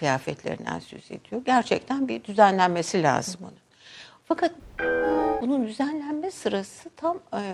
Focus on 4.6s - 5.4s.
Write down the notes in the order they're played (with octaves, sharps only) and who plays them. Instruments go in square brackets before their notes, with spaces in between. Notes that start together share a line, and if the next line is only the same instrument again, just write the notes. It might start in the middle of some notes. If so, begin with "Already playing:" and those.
[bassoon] E2 [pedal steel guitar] G#3 G5 G6
[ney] D#4 [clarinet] G#5
[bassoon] A2 [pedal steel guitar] G5